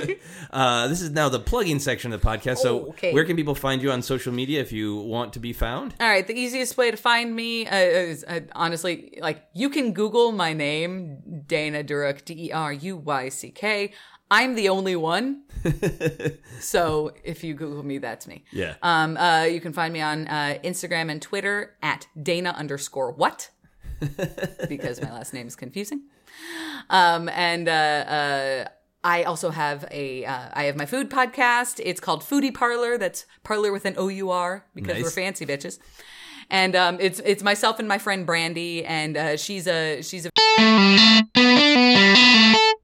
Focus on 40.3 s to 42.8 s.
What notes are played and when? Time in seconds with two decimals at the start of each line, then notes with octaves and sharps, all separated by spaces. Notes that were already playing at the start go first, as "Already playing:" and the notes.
40.38 A4
40.58 A3
40.78 G3
40.97 A3
41.37 B3
41.56 D4
41.75 B3
41.95 G3
42.15 B3
42.34 A3
42.54 A4